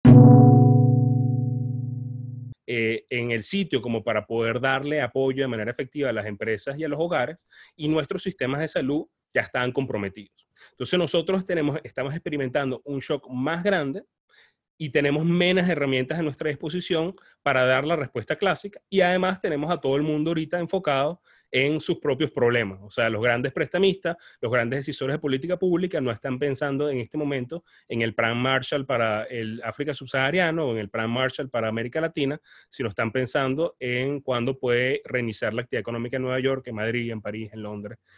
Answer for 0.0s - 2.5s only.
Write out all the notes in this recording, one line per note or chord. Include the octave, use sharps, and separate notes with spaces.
A#2 C#3 B3